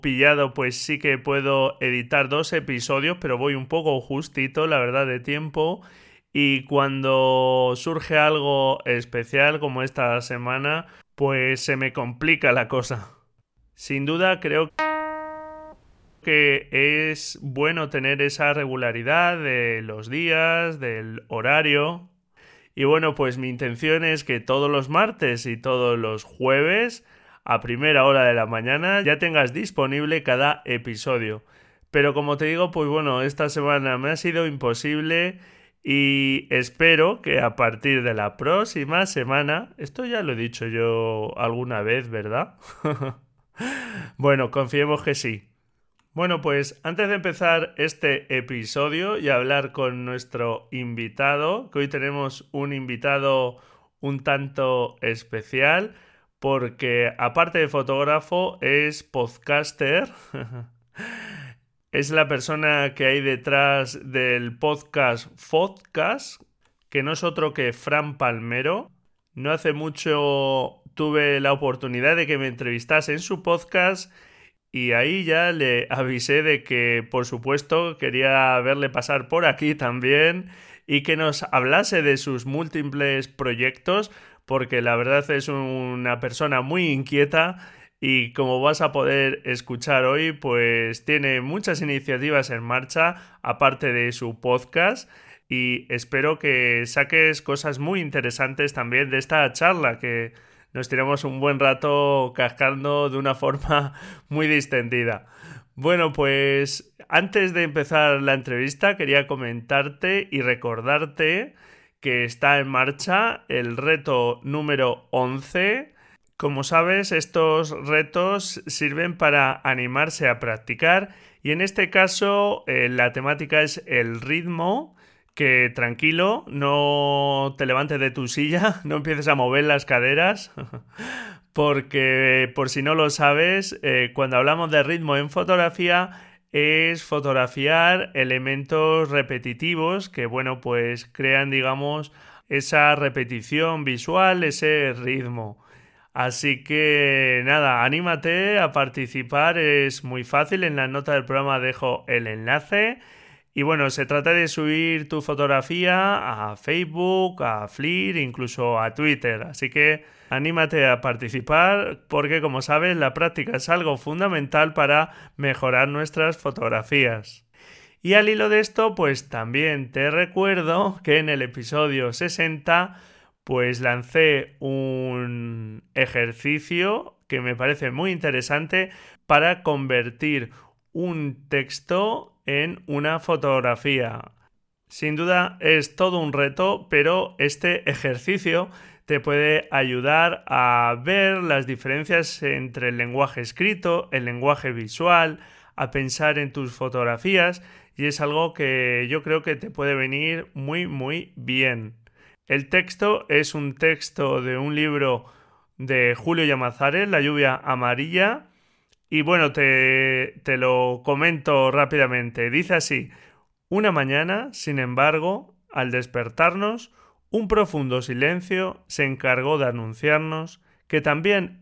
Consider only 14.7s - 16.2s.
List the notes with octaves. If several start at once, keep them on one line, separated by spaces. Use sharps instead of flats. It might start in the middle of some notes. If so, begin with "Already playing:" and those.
D#4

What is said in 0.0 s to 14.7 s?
pillado, pues sí que puedo editar dos episodios, pero voy un poco justito, la verdad, de tiempo. Y cuando surge algo especial como esta semana, pues se me complica la cosa. Sin duda creo